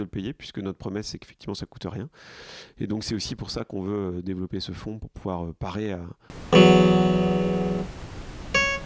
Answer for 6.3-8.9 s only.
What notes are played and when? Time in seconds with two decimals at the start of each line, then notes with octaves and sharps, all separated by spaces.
6.53 E2 F#3
8.55 C#5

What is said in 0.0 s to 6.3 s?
le payer, puisque notre promesse, c'est qu'effectivement, ça coûte rien. Et donc c'est aussi pour ça qu'on veut développer ce fonds, pour pouvoir parer à,